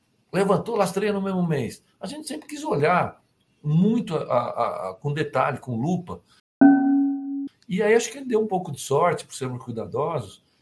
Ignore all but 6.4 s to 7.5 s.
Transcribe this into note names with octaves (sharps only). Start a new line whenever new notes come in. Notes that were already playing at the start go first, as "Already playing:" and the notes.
C#4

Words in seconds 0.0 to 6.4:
Levantou, lastreia no mesmo mês. A gente sempre quis olhar muito a, a, a, com detalhe, com lupa.